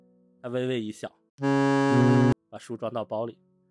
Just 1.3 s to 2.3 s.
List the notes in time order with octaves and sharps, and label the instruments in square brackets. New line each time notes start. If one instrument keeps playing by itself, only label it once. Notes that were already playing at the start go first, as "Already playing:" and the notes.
[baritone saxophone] C#3
[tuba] B2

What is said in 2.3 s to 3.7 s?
把书装到包里，